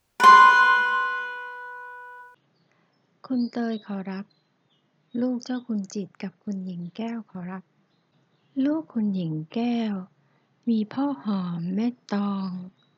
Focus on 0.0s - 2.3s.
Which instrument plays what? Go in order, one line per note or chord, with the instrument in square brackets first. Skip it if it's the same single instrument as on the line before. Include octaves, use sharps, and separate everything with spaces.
[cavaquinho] B4 C6